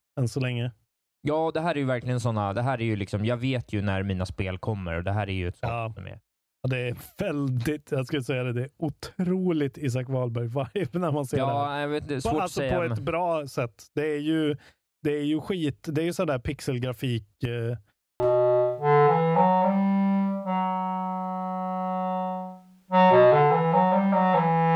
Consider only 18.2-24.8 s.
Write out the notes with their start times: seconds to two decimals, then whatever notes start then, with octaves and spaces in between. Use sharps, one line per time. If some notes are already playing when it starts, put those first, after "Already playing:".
Already playing: B2
18.80 D3
19.09 E3
19.36 F#3
19.63 G3
20.45 F#3
22.91 F#3
23.11 B2
23.32 D3
23.52 E3
23.73 F#3
23.93 G3
24.13 F#3
24.34 E3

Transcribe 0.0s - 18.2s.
än så länge. Ja, det här är ju verkligen sådana, det här är ju liksom, jag vet ju när mina spel kommer och det här är ju ett sånt Ja. som är... Och det är väldigt, jag skulle säga det, det är otroligt Isak Wahlberg-vibe när man ser det Ja, här. jag vet På, svårt att alltså säga. på ett bra sätt. Det är ju, det är ju skit. Det är ju sådär pixelgrafik eh,